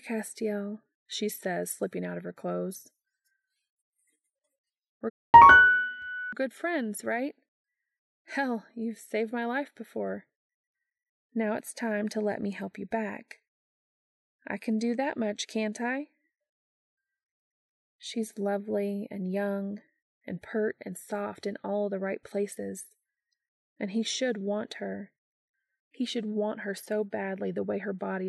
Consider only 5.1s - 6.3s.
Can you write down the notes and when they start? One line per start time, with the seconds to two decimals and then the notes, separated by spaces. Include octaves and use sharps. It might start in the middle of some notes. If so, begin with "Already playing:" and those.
5.34 A#5
5.42 C#6
5.49 F#6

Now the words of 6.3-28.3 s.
good friends, right? Hell, you've saved my life before. Now it's time to let me help you back. I can do that much, can't I? She's lovely and young and pert and soft in all the right places, and he should want her. He should want her so badly the way her body